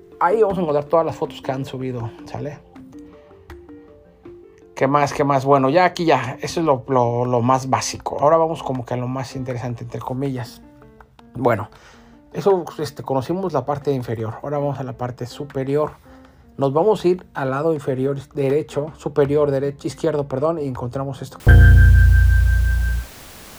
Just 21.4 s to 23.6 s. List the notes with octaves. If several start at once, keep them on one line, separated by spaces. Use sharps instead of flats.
A#1 F2 G6